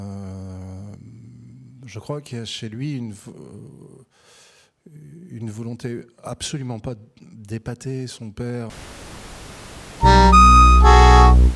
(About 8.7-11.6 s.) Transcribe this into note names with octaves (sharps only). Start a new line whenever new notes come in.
B1 G3 A#5
D#6
F#4 G#4 A4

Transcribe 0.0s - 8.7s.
je crois qu'il y a chez lui une volonté absolument pas d'épater son père.